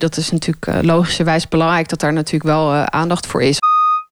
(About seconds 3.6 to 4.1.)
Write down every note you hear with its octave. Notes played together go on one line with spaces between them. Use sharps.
D#6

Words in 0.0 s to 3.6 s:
Dat is natuurlijk uh, logischerwijs belangrijk dat daar natuurlijk wel uh, aandacht voor is.